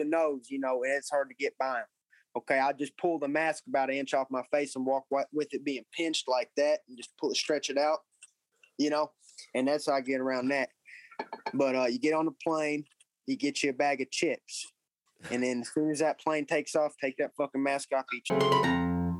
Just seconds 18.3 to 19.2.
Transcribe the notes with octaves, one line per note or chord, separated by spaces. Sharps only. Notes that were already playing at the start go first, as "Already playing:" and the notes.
Already playing: C#3 F#3 A3 C4
C6
B5
F2 A#5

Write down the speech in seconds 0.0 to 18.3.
the nose, you know, and it's hard to get by them. Okay, I just pull the mask about an inch off my face and walk with it being pinched like that, and just pull it, stretch it out, you know, and that's how I get around that. But uh, you get on the plane, you get you a bag of chips and then as soon as that plane takes off, take that fucking mask off, eat